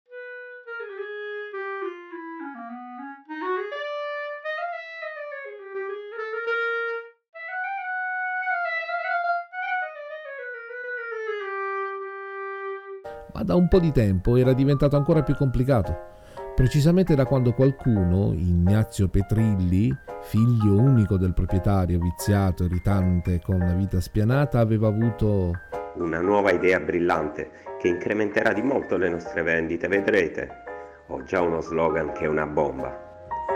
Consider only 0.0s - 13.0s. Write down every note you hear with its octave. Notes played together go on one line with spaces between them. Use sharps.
B4
A#4
G#4
G4
G#4
G4
F4
E4
C#4
A#3
B3
C#4
D#4
F#4
G#4
D5
D#5
F5
E5
D#5
D5
C#5
G#4
G4
G4
G#4
A#4
A4
A#4
A#4
E5
F#5
G5
F#5
F#5
F5
E5
E5
F5
E5
F#5
F5
F5
F#5
G5
F#5
D#5
D5
D#5
C#5
B4
A#4
B4
B4
A#4
A4
G#4
G4
G4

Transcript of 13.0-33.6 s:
ma da un po' di tempo era diventato ancora più complicato precisamente da quando qualcuno, Ignazio Petrilli, figlio unico del proprietario viziato, irritante, con una vita spianata, aveva avuto una nuova idea brillante che incrementerà di molto le nostre vendite, vedrete. Ho già uno slogan che è una bomba.